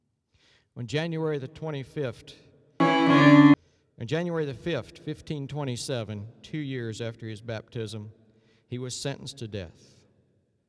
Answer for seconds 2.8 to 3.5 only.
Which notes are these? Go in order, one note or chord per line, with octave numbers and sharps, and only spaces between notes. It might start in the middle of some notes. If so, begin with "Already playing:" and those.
Already playing: E3 C#4 E4
D3 C#4 D4